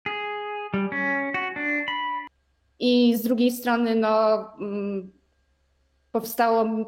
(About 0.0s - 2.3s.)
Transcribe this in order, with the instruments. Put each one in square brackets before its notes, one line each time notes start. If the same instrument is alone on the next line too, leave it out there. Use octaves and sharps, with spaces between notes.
[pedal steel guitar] G#4
G3
C#4
F#4
D4
B5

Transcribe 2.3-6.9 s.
I z drugiej strony, no, mm, powstało